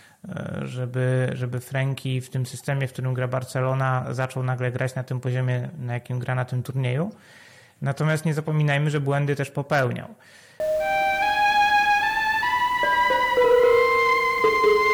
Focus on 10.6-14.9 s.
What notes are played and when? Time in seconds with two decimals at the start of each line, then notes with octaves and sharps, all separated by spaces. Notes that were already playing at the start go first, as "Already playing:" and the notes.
Already playing: D#5
10.83 G5
11.22 G#5
12.03 A5
12.43 B5
12.83 D5
13.10 C5
13.37 B4
13.44 A#4
13.51 B4
13.63 A#4 C6
14.43 A4 C6
14.64 G#4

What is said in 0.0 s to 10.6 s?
e, żeby, żeby Franki w tym systemie, w którym gra Barcelona, zaczął nagle grać na tym poziomie, na jakim gra na tym turnieju. Natomiast nie zapominajmy, że błędy też popełniał.